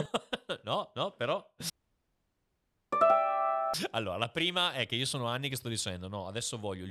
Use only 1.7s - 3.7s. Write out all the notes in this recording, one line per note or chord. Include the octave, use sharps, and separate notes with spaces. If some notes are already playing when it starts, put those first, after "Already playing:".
D5
E5
G5